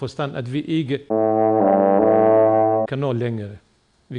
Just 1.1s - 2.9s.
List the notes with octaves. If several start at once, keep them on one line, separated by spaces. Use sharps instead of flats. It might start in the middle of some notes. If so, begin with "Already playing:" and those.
Already playing: A2
G2
A2